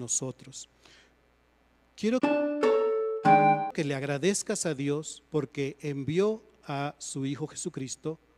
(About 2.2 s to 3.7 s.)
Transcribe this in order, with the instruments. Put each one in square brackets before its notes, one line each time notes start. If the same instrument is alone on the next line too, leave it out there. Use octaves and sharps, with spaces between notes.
[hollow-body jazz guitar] D4 A5
A4 C#5 A#5
[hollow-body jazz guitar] D#3 G#3 D4 [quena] G5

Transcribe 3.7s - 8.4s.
que le agradezcas a Dios porque envió a su Hijo Jesucristo